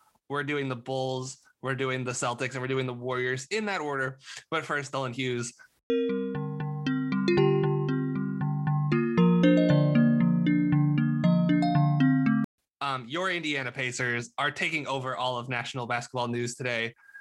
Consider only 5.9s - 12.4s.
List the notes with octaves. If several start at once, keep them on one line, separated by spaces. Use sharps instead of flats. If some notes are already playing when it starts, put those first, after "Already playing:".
Already playing: C4 A#4
G3
D3
D3
C4
G3
F4
D3 G4
D3
C4
G3
D3
D3
A#3 F4
F3 A#4
D4 C5
D#5
D3 D5
A#3
F3
D4
D3
A#3
F3 D#5
D4
F5
D3
C4
A3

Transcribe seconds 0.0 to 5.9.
we're doing the Bulls, we're doing the Celtics, and we're doing the Warriors in that order. But first, Dylan Hughes,